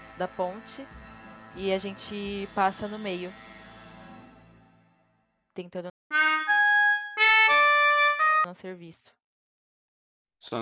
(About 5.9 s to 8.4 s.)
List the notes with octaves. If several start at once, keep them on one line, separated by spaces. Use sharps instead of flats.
D#4
G#5
A4
D5
D#5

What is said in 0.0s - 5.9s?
da ponte e a gente passa no meio, tentando